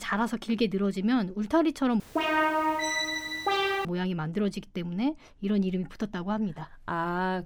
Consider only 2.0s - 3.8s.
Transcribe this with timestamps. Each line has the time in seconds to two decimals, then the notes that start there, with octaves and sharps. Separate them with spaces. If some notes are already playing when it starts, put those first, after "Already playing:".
2.15 D#4
2.79 B6
3.46 G4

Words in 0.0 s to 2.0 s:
자라서 길게 늘어지면 울타리처럼